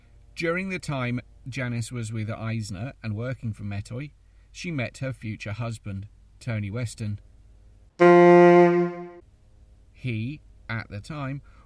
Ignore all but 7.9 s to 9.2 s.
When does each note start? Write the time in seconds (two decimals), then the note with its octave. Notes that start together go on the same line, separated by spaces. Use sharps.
8.01 F3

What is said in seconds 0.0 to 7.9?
During the time Janice was with Eisner and working for Mettoy, she met her future husband, Tony Weston.